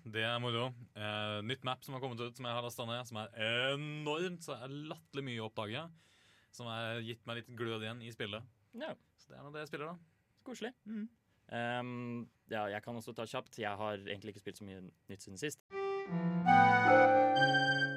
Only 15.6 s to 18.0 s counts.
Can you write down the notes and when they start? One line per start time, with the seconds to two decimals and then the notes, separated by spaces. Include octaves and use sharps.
15.73 G4
16.10 E3 F3
16.47 A2 B3 F#5 G5
16.85 D4 E4 A#4 C5 G5
17.35 C#3 G6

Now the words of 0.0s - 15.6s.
Det er moro. Eh, nytt map som har kommet ut, som jeg har lasta ned, som er enormt. Så er latterlig mye å oppdage. Som har gitt meg litt glød igjen i spillet. Ja, Så det er nå det jeg spiller, da. Koselig. Um, ja, jeg kan også ta kjapt. Jeg har egentlig ikke spilt så mye nytt siden sist.